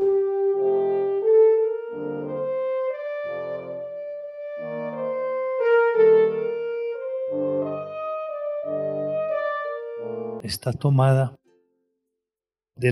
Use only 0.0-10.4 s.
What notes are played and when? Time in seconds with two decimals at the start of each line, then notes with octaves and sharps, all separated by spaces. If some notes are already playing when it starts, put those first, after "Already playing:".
Already playing: G4
0.54 C3 F3 A3 D#4 G4
1.22 A4
1.56 A#4
1.89 F2 D3 G3 A#3 D4
2.23 C5
2.90 D5
3.24 F2 C3 F3
3.58 D5
4.24 D5
4.59 D#3 A#3 D#4
4.92 C5
5.60 A#4
5.94 D#3 G3 A#3 A4
6.27 A#4
6.95 C5
7.28 G2 D3 G3 D4
7.61 D#5
8.29 D5
8.63 G2 D3 G3 D#5
9.30 D5
9.64 A#4
9.98 A#2 A3 D#4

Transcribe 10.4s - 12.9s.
está tomada de